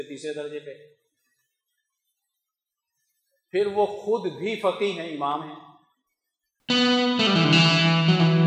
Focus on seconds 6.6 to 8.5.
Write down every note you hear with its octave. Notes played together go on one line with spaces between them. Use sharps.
B3
A3
G3
E3
D3
E3
F#3
E3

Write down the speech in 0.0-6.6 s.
تیسرے درجے پہ۔ پھر وہ خود بھی فقی ہیں، امام ہیں۔